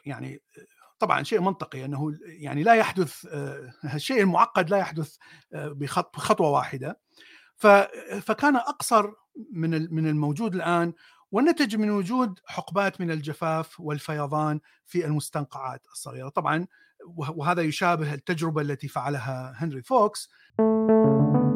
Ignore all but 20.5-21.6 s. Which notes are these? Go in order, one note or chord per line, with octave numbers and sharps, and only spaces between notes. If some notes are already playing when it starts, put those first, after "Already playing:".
A3
A3
C#3
D3
B3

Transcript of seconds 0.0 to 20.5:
يعني طبعا شيء منطقي أنه يعني لا يحدث الشيء المعقد لا يحدث بخطوة واحدة. فكان أقصر من من الموجود الآن ونتج من وجود حقبات من الجفاف والفيضان في المستنقعات الصغيرة طبعا وهذا يشابه التجربة التي فعلها هنري فوكس